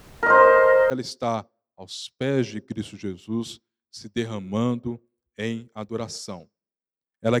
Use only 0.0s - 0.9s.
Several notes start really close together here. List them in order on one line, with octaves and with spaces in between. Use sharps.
A#4 D#5 C5